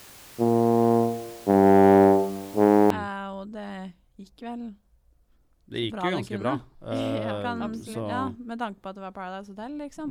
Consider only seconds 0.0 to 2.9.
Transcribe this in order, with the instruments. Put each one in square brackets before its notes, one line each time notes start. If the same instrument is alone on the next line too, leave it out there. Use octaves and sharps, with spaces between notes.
[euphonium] A#2
G2
G#2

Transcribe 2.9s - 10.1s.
Uh, og det gikk vel det gikk bra jo ganske bra. Ja, Eh, kan, absolutt. så, ja, Med tanke på at det var Paradise Hotel, liksom.